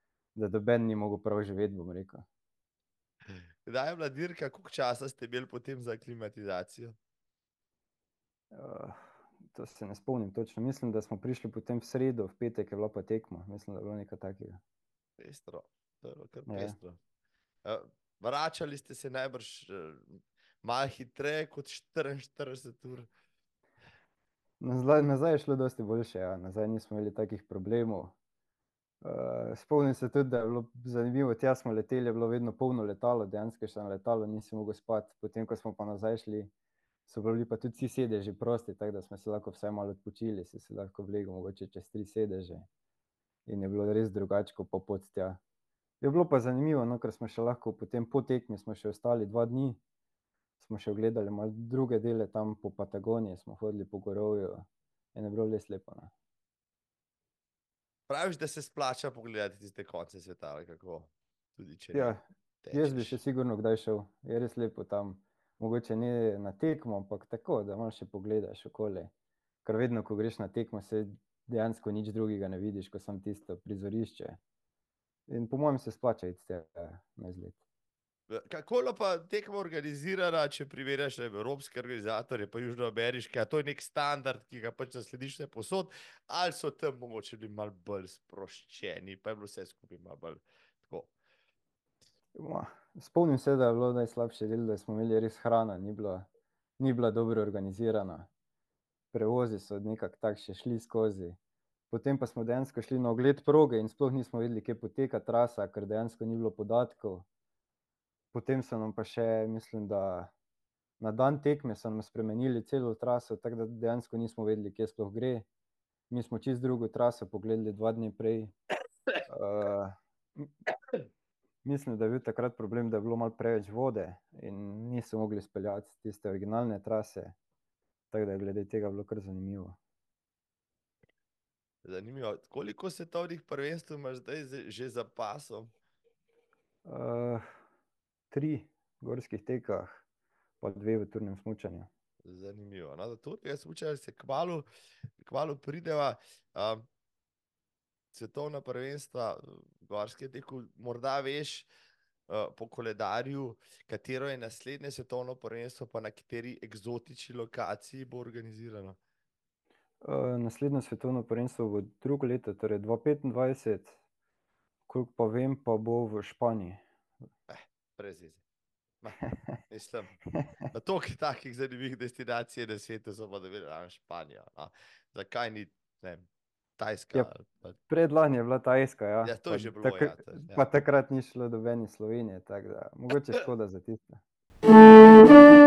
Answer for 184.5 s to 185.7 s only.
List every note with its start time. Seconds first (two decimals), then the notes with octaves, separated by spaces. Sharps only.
184.66 A3 A4
185.27 D4 D5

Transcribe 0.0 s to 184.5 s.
da noben ni mogel prav živeti, bom rekel. Kdaj je bila dirka, koliko časa ste imeli potem za aklimatizacijo? to se ne spomnim točno, mislim, da smo prišli potem v sredo, v petek je bila pa tekma, mislim, da je bilo nekaj takega. Pestro, to je kar pestro. vračali ste se najbrž, malo hitreje kot štiriinštirideset ur? nazaj je šlo dosti boljše, ja, nazaj nismo imeli takih problemov. spomnim se tudi, da je bilo zanimivo, tja smo leteli, je bilo vedno polno letalo, dejansko še na letalu nisi mogel spati, potem ko smo pa nazaj šli, so bili pa tudi vsi sedeži prosti, tako da smo se lahko vsaj malo odpočili, si se lahko ulegel mogoče čez tri sedeže. In je bilo res drugače pa pot tja. Je bilo pa zanimivo, no, ker smo še lahko potem po tekmi smo še ostali dva dni, smo še ogledali malo druge dele tam po Patagoniji smo hodili po gorovju in je bilo res lepo, no. Praviš, da se splača pogledati tiste konce sveta, ali kako? Tudi Ja. Jaz bi tečeš. še sigurno kdaj šel, je res lepo tam. Mogoče ne na tekmo, ampak tako, da malo še pogledaš okoli. Ker vedno, ko greš na tekmo, saj dejansko nič drugega ne vidiš ko samo tisto prizorišče. In po mojem se splača iti tja na izlet. kako je bila pa tekma organizirana, če primerjaš evropske organizatorje pa južnoameriške, a to je neki standard, ki ga pač zaslediš vsepovsod, ali so tam mogoče bili malo bolj sproščeni pa je bilo vse skupaj malo bolj tako? spomnim se, da je bilo najslabši del, da smo imeli res hrano ni bilo, ni bila dobro organizirana. Prevozi so nekako tako še šli skozi. Potem pa smo dejansko šli na ogled proge in sploh nismo vedeli, kje poteka trasa, ker dejansko ni bilo podatkov. Potem so nam pa še, mislim, da na dan tekme so nam spremenili celo traso, tako da dejansko nismo vedeli, kje sploh gre. Mi smo čisto drugo traso pogledali dva dni prej. mislim, da je bil takrat problem, da je bilo malo preveč vode in niso mogli speljati tiste originalne trase. Tako da je glede tega bilo kar zanimivo. Zanimivo, koliko svetovnih prvenstev imaš zdaj že za pasom? tri v gorskih tekah pa dve v turnem smučanju. Zanimivo, no, do turnega smučanja se kmalu, kmalu prideva, Svetovna prvenstva gorskih tekov, morda veš, po koledarju, katero je naslednje svetovno prvenstvo pa na kateri eksotični lokaciji bo organizirano? Naslednje svetovno prvenstvo bo drugo leto, torej dva petindvajset, koliko pa vem, pa bo v Španiji. brez veze. mislim, na toliko takih zanimivih destinacij na svetu, samo da bi ravno Španija, no. Zakaj ni, ne vem, Tajska ali pa... Predlani je bila Tajska, ja. Ja, to je že bilo, ja. Pa takrat ni šlo nobene iz Slovenije, tako da mogoče škoda za tisto.